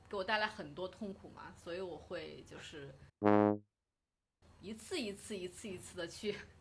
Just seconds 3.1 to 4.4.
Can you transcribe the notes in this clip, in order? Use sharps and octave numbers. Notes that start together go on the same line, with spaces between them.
G#2